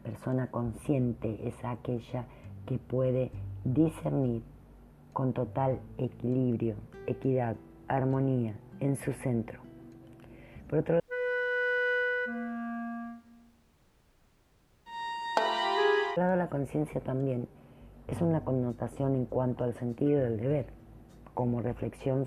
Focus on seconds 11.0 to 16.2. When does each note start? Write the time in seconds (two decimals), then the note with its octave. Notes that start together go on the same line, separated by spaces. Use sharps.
11.11 B4
12.27 A#3
14.90 A#5
15.37 A3 F4 G4 B5
15.77 G#4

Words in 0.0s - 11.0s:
persona consciente es aquella que puede discernir con total equilibrio, equidad, armonía en su centro. Por otro